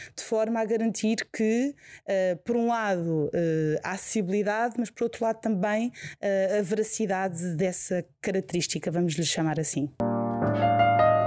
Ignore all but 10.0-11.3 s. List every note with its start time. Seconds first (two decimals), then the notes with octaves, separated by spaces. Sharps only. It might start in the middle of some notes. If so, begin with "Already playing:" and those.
Already playing: A#2 G3 A#3 D4
10.42 A2 G3 D4
10.62 F5
10.79 F5
10.99 D#5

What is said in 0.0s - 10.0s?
de forma a garantir que, uh, por um lado, a acessibilidade, mas por outro lado também a veracidade dessa característica, vamos lhe chamar assim?